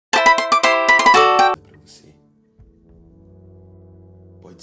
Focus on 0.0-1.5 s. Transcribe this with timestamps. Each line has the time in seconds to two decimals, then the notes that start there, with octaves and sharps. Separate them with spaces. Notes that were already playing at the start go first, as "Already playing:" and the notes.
0.13 E4 G4 C5 A5
0.26 B5
0.38 C6
0.52 D6
0.63 E4 G4 C5 C6
0.89 B5
0.99 C6
1.06 B5
1.14 F#4 A4 D5 A5
1.39 G5